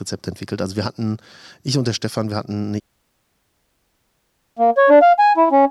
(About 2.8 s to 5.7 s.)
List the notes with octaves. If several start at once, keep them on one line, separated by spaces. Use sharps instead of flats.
A#3
C#5
D4
F5
G#5
E4
C#4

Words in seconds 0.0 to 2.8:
Rezept entwickelt. Also wir hatten, ich und der Stefan, wir hatten eine